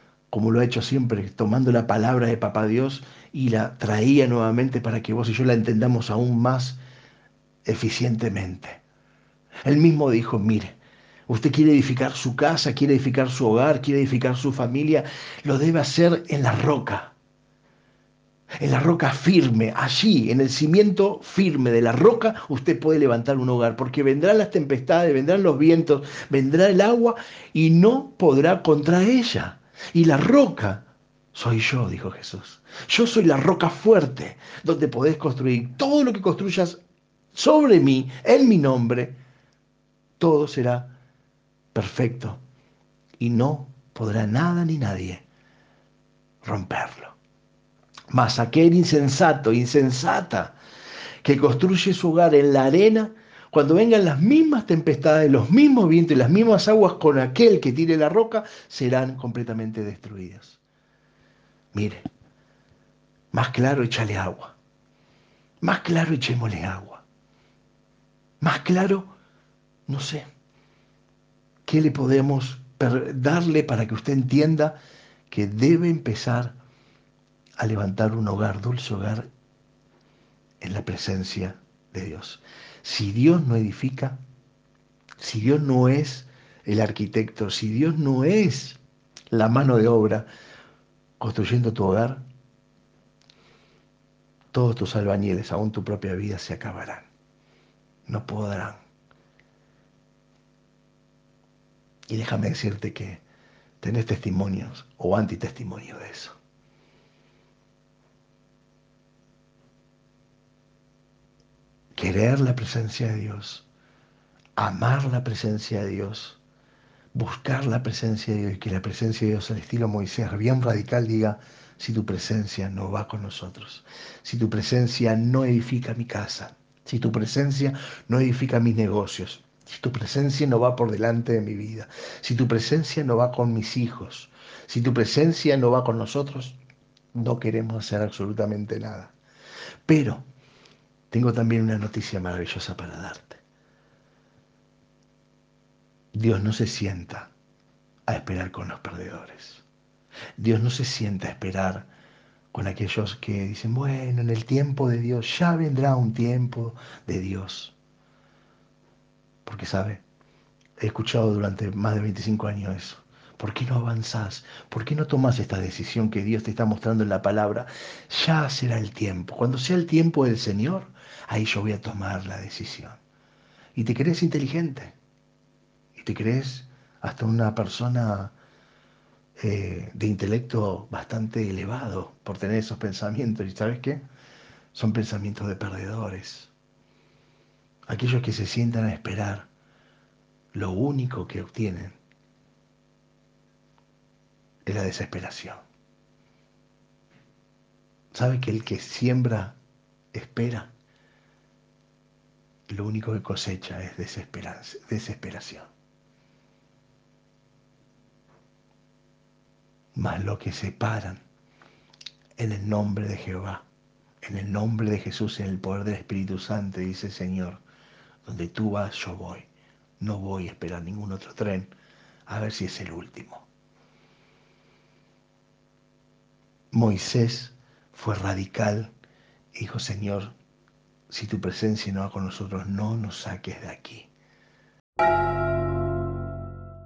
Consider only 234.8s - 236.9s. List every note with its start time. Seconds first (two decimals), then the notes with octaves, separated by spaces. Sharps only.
234.99 F#1 F4 E5 G#5 F6 A#6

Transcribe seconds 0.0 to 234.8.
como lo ha hecho siempre, tomando la palabra de Papá Dios y la traía nuevamente para que vos y yo la entendamos aún más eficientemente. Él mismo dijo, mire, usted quiere edificar su casa, quiere edificar su hogar, quiere edificar su familia, lo debe hacer en la roca. En la roca firme, allí, en el cimiento firme de la roca, usted puede levantar un hogar, porque vendrán las tempestades, vendrán los vientos, vendrá el agua y no podrá contra ella. Y la roca soy yo, dijo Jesús. Yo soy la roca fuerte donde podés construir todo lo que construyas sobre mí, en mi nombre, todo será perfecto y no podrá nada ni nadie romperlo. Mas aquel insensato, insensata, que construye su hogar en la arena, cuando vengan las mismas tempestades, los mismos vientos y las mismas aguas con aquel que tire la roca, serán completamente destruidas. Mire, más claro échale agua. Más claro echémosle agua. Más claro, no sé, ¿qué le podemos darle para que usted entienda que debe empezar a levantar un hogar, dulce hogar, en la presencia de Dios? Si Dios no edifica, si Dios no es el arquitecto, si Dios no es la mano de obra construyendo tu hogar, todos tus albañiles, aún tu propia vida, se acabarán. No podrán. Y déjame decirte que tenés testimonios o antitestimonios de eso. Querer la presencia de Dios, amar la presencia de Dios, buscar la presencia de Dios y que la presencia de Dios al estilo Moisés, bien radical, diga, si tu presencia no va con nosotros, si tu presencia no edifica mi casa, si tu presencia no edifica mis negocios, si tu presencia no va por delante de mi vida, si tu presencia no va con mis hijos, si tu presencia no va con nosotros, no queremos hacer absolutamente nada. Pero tengo también una noticia maravillosa para darte. Dios no se sienta a esperar con los perdedores. Dios no se sienta a esperar con aquellos que dicen, bueno, en el tiempo de Dios, ya vendrá un tiempo de Dios. Porque, ¿sabe? He escuchado durante más de 25 años eso. ¿Por qué no avanzás? ¿Por qué no tomás esta decisión que Dios te está mostrando en la palabra? Ya será el tiempo. Cuando sea el tiempo del Señor, ahí yo voy a tomar la decisión. Y te crees inteligente. Y te crees hasta una persona eh, de intelecto bastante elevado por tener esos pensamientos. ¿Y sabes qué? Son pensamientos de perdedores. Aquellos que se sientan a esperar lo único que obtienen es la desesperación. ¿Sabe que el que siembra espera? Lo único que cosecha es desesperación. Mas lo que separan en el nombre de Jehová, en el nombre de Jesús, en el poder del Espíritu Santo, dice Señor, donde tú vas, yo voy. No voy a esperar ningún otro tren a ver si es el último. Moisés fue radical dijo, Señor, si tu presencia no va con nosotros, no nos saques de aquí.